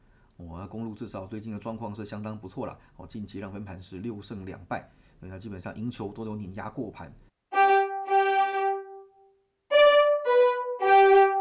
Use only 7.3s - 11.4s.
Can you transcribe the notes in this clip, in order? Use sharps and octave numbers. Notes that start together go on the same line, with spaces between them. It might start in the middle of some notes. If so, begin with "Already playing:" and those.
G4
G4
D5
B4
G4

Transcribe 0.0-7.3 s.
哦，那公路至少最近的状况是相当不错了。哦，近期让分盘是六胜两败，那基本上赢球都有碾压过盘，